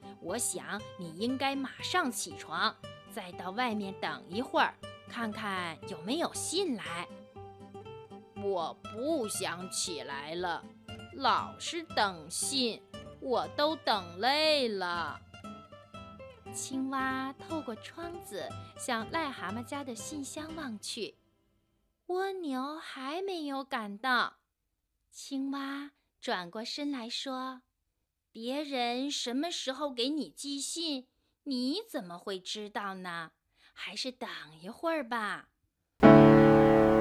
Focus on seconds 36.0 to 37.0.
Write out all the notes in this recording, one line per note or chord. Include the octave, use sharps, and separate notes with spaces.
D2 A2 D3 A3 E4